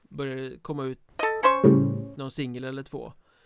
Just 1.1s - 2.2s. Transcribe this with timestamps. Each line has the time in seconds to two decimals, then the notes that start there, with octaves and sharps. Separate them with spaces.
1.19 A4 D#5
1.43 C#4 C5 C#6
1.64 A2 C#3 G3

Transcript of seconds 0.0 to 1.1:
började det komma ut